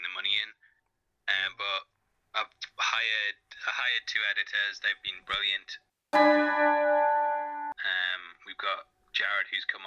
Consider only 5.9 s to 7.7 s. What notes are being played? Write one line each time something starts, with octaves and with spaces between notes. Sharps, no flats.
D4 G#5 B5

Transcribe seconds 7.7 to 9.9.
Um, we've got Jared who's come